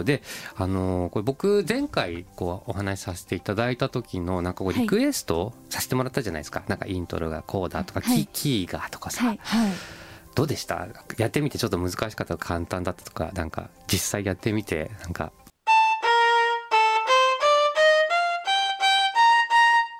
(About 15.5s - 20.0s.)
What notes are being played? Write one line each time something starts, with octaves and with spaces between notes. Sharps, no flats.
A5
A#4
A4
C5
D5
D#5
F5
G5
G5
A#5
A#5